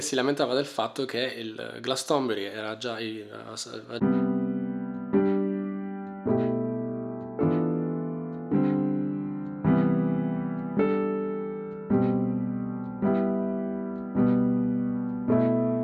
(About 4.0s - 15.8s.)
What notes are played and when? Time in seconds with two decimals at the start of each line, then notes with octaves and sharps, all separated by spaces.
4.01 C3 G3 B3
5.13 G3 D4 G4
6.25 B2 A3 E4 G4
7.39 E3 B3 D4 F4 A4
8.51 D3 G3 C4
9.64 C3 E3 G3 B3
10.77 G3 D4 A4
11.90 B2 G3 C4 G4
13.02 G3 B3 E4 G4
14.15 B2 G3 B3
15.28 B2 A3 E4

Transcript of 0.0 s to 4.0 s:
si lamentava del fatto che il Glastonbury era già, aveva